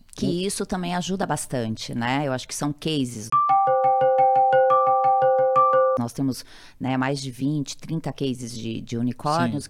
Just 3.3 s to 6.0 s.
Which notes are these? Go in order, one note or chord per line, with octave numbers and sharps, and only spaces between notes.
D6
G5
C5
G5
C5
G5
G5
C5
D6
G5
G5
C5
C5
D6
C5